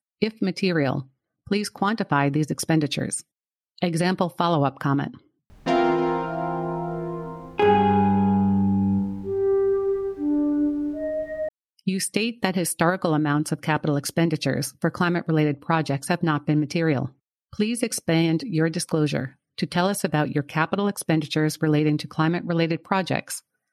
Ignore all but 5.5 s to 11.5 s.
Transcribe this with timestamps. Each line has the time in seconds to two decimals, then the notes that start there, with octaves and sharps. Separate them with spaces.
5.66 E3 C4 E4 F4 A#4
7.59 G2 G#4
9.24 G4
10.17 D4
10.94 D#5